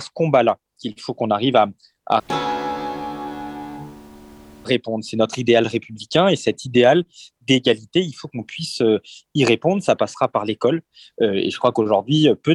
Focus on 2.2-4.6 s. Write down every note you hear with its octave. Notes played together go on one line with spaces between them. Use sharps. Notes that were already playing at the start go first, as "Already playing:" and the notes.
D2 D3 C#4 F#4 B4 G#5 E6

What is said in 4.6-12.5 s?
répondre. C'est notre idéal républicain et cet idéal d'égalité, il faut qu'on puisse euh, y répondre. Ça passera par l'école. Euh, et je crois qu'aujourd'hui, euh, peu